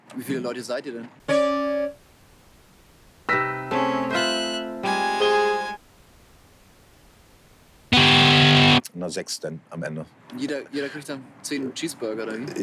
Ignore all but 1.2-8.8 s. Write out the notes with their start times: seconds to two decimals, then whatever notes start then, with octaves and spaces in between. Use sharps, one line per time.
1.28 C#4 C#5 D5
3.29 C3 D#4 B4 E6 A#6 B6
3.71 A3 C4 C#4 G#4
4.10 F4 B4 C5 E5 F#6
4.83 G3 G#3 G#5
5.20 G#4 C5 G7
7.93 B3 G4